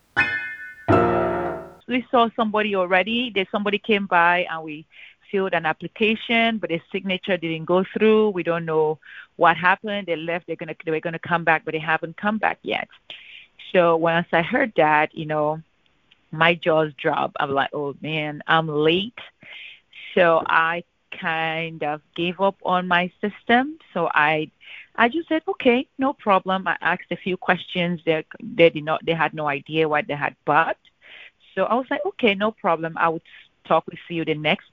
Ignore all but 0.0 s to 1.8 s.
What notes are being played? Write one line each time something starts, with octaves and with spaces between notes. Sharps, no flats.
F#6 G#6 A6 C7 D#7
A#1 D#2 F3 A#3 E6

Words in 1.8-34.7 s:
we saw somebody already. There somebody came by and we filled an application, but his signature didn't go through. We don't know what happened. They left. They're gonna they were gonna come back, but they haven't come back yet. So once I heard that, you know, my jaws dropped. I'm like, oh man, I'm late. So I kind of gave up on my system. So I I just said, okay, no problem. I asked a few questions. They they did not they had no idea what they had bought. So I was like, okay, no problem. I would talk with you the next